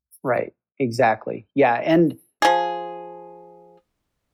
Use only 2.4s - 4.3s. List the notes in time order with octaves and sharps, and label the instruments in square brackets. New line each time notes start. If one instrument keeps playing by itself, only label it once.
[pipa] F3 G#4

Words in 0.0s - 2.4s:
Right. Exactly. Yeah. And